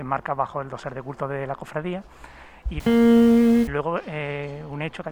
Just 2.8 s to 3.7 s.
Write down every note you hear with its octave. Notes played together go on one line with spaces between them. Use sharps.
A#3